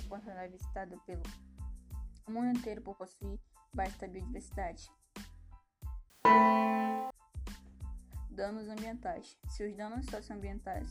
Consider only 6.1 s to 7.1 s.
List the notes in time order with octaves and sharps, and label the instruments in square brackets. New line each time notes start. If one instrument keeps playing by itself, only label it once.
[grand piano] A3 [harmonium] C4 [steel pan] B5